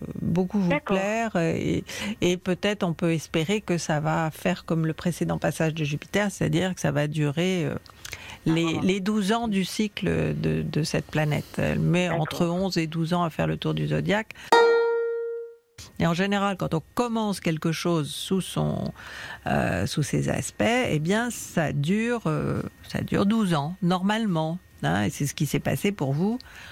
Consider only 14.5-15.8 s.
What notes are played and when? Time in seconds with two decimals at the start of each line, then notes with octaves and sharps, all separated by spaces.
14.52 A#4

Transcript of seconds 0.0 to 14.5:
beaucoup vous plaire et, et peut-être on peut espérer que ça va faire comme le précédent passage de Jupiter, c'est-à-dire que ça va durer les, les 12 ans du cycle de, de cette planète. Elle met entre 11 et 12 ans à faire le tour du zodiaque.